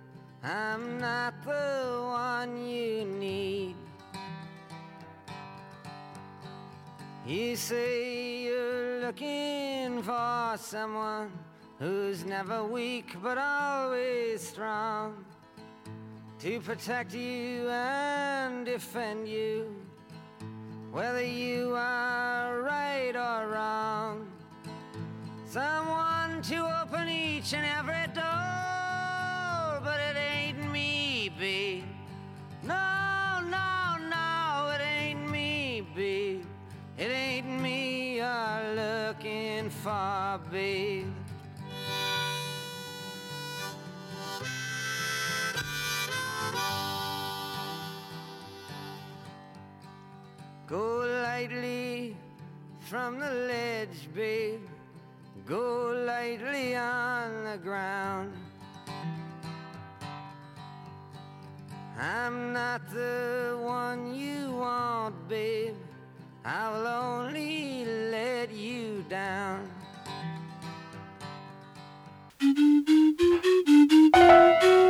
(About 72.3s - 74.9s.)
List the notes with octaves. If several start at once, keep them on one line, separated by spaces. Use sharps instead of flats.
C#4
D4
D#4
F4
F#4
D4
D#4
F4 F#5
F5
E5 F#5
F#4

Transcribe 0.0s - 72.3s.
I'm not the one you need. You say you're looking for someone who's never weak but always strong to protect you and defend you, whether you are right or wrong. Someone to open each and every door, but it ain't me, babe. No, no, no, it ain't me, babe. It ain't me you're looking for, babe. Lightly from the ledge, babe. Go lightly on the ground. I'm not the one you want, babe. I will only let you down.